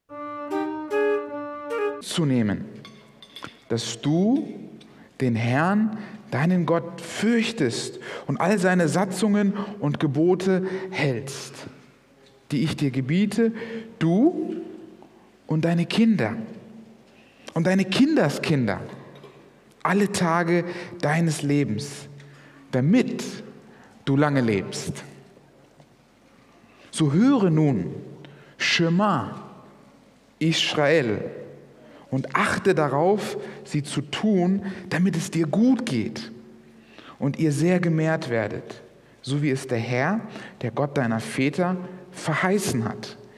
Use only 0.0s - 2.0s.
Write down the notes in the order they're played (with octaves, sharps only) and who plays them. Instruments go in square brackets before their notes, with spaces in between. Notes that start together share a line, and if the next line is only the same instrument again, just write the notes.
[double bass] D4
[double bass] D#4 [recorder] G4
[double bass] D4 [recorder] G#4
[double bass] D4
[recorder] A#4
G#4